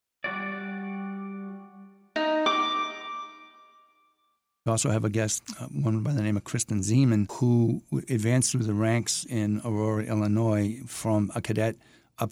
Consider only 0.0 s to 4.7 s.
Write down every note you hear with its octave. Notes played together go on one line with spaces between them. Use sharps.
G3 F#4 D5
D#4
D6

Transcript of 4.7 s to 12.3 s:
also have a guest, uh, one by the name of Kristen Ziman, who advanced through the ranks in Aurora, Illinois, from a cadet up